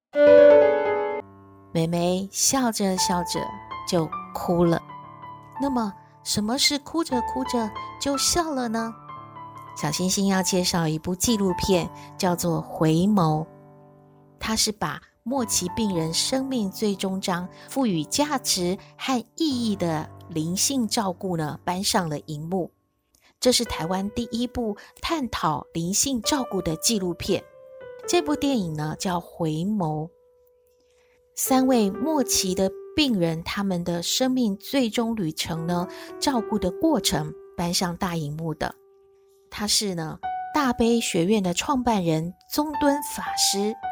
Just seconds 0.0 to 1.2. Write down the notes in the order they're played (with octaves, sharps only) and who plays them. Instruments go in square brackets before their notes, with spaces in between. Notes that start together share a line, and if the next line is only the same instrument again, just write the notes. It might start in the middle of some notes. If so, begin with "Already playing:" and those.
[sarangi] D4
[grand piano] B4
C#5
A4
G#4
G#4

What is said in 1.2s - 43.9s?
妹妹笑着笑着就哭了。那么。什么是哭着哭着就笑了呢？小星星要介绍一部纪录片，叫做《回眸》，它是把末期病人生命最终章赋予价值和意义的灵性照顾呢搬上了荧幕。这是台湾第一部探讨灵性照顾的纪录片。这部电影呢叫《回眸》，三位末期的。病人他们的生命最终旅程呢，照顾的过程搬上大荧幕的，他是呢大悲学院的创办人宗敦法师。